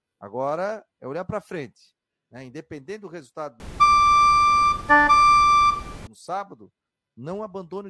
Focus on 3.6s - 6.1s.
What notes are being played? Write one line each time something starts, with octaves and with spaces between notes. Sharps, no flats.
D6
D4 D5
D6